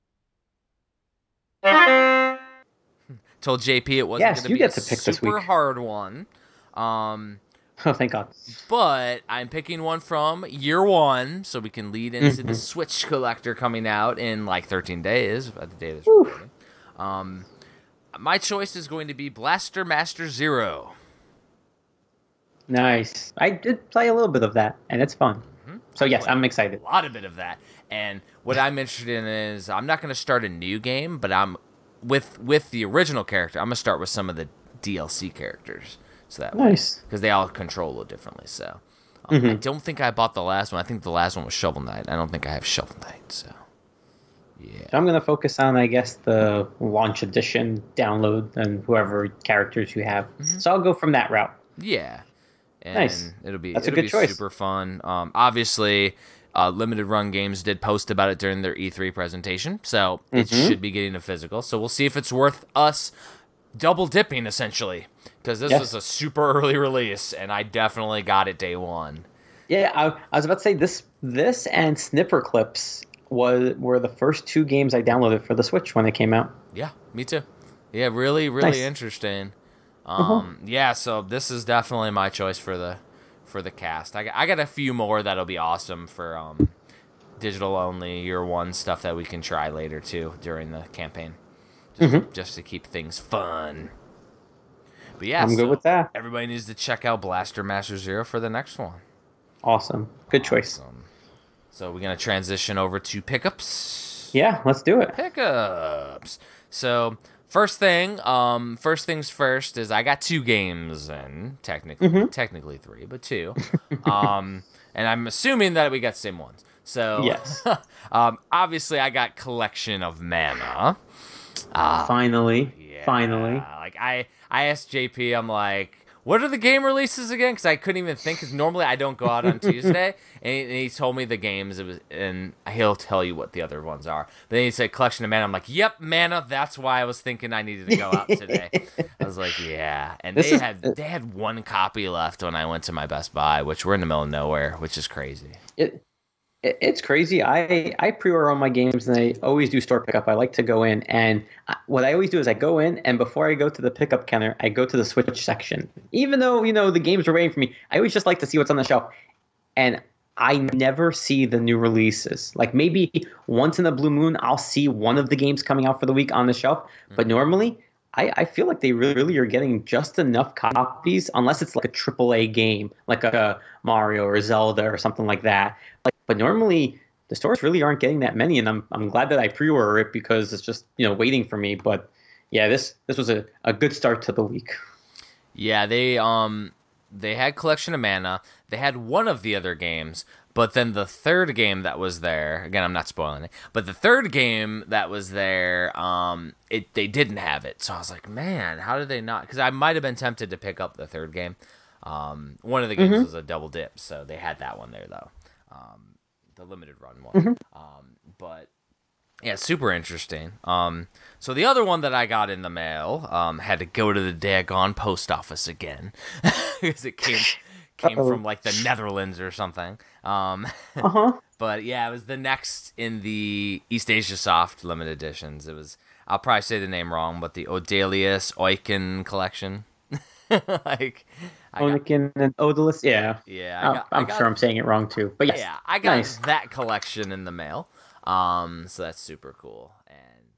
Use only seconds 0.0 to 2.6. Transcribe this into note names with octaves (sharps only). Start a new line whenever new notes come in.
G3
D#4
F4
C4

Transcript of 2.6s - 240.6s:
Told JP it wasn't Yes, going to be get a to pick this super week. hard one. Um, Oh, thank God. but I'm picking one from year one, so we can lead into Mm-hmm. the Switch Collector coming out in like 13 days at the day of this recording. Um, my choice is going to be Blaster Master Zero. Nice. I did play a little bit of that, and it's fun. Mm-hmm. So yes, I'm excited. A lot of bit of that. And what I'm interested in is I'm not going to start a new game, but I'm with with the original character. I'm going to start with some of the DLC characters. So that Nice. because they all control a little differently. So um, Mm-hmm. I don't think I bought the last one. I think the last one was Shovel Knight. I don't think I have Shovel Knight. So yeah, So I'm going to focus on, I guess, the launch edition download and whoever characters you have. Mm-hmm. So I'll go from that route. yeah, and Nice. it'll be That's a it'll good be choice. super fun. Um, obviously. Uh, Limited Run Games did post about it during their E3 presentation, so it Mm-hmm. should be getting a physical. So we'll see if it's worth us double dipping essentially, because this Yes. is a super early release, and I definitely got it day one. Yeah, I, I was about to say this. This and Snipperclips was were the first two games I downloaded for the Switch when it came out. Yeah, me too. Yeah, really, really Nice. interesting. Um, yeah, so this is definitely my choice for the for the cast. I, got- I got a few more that'll be awesome for um, digital only year one stuff that we can try later too during the campaign, just, just to keep things fun. But yeah, I'm good with that. Everybody needs to check out Blaster Master Zero for the next one. Awesome, good choice. Awesome. So we're gonna transition over to pickups. Yeah, let's do it. pickups. So first thing, um, first things first is I got two games in technically, Mm-hmm. technically three, but two. um, and I'm assuming that we got the same ones. So Yes. um, obviously I got collection of mana. Uh, finally, Yeah, finally. Like I, I asked JP, I'm like, what are the game releases again? Because I couldn't even think. Because normally I don't go out on Tuesday, and he, and he told me the games. It was, and he'll tell you what the other ones are. Then he said collection of mana. I'm like, yep, mana. That's why I was thinking I needed to go out today. I was like, yeah. And This they is- had they had one copy left when I went to my Best Buy, which we're in the middle of nowhere, which is crazy. It it's crazy. I I pre-order all my games and I always do store pickup. I like to go in and I, what I always do is I go in and before I go to the pickup counter, I go to the Switch section. Even though you know the games are waiting for me, I always just like to see what's on the shelf. And I never see the new releases. Like maybe once in a blue moon, I'll see one of the games coming out for the week on the shelf. Hmm. But normally, I, I feel like they really, really are getting just enough copies, unless it's like a AAA game, like a Mario or Zelda or something like that. Like, but normally the stores really aren't getting that many, and I'm I'm glad that I pre-order it because it's just you know waiting for me. But yeah, this this was a, a good start to the week. Yeah, they um they had collection of mana. They had one of the other games, but then the third game that was there, again I'm not spoiling it, but the third game that was there, um it they didn't have it. So I was like, "Man, how did they not?" Cuz I might have been tempted to pick up the third game. Um one of the games was a double dip, so they had that one there though. Um the limited run one. Um but yeah, super interesting. Um, so the other one that I got in the mail um, had to go to the daggone post office again because it came came Uh-oh. from like the Netherlands or something. Um, Uh huh. but yeah, it was the next in the East Asia Soft limited editions. It was I'll probably say the name wrong, but the Odalius Oniken collection. like, I got, Oniken and Odallus. Yeah. yeah, I got, I I'm got- sure I'm saying it wrong too. But yes. yeah, I got Nice. that collection in the mail. Um, so that's super cool and